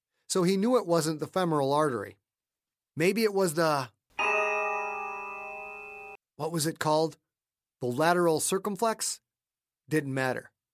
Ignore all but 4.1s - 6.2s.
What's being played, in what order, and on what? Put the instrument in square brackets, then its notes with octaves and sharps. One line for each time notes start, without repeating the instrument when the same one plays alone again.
[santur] G3 G#3 D#5 [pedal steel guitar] G#5 A#5 D#6 [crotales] D#7 E7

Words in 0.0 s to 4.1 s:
so he knew it wasn't the femoral artery. Maybe it was the,